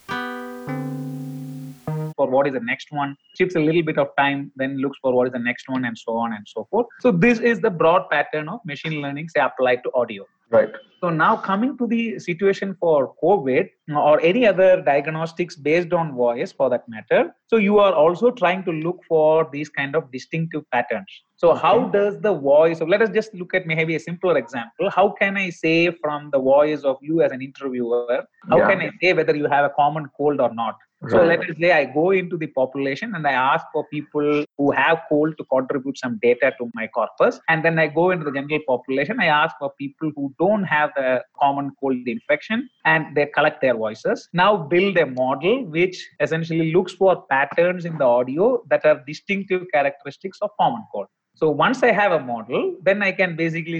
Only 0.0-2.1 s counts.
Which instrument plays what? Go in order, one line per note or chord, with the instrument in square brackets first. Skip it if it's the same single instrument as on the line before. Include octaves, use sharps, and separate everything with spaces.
[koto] B3 G4
[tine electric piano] D3 C4
[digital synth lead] D#3